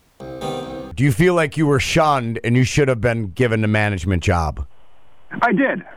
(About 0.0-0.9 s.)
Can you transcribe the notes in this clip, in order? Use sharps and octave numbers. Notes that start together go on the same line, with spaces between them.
C2
C3 D#3 G3 B3
C2